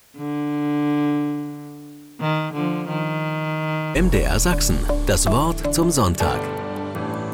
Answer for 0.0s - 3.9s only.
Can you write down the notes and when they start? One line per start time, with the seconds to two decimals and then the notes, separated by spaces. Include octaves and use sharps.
0.17 D3
2.21 D#3
2.54 D3 F3
2.88 D#3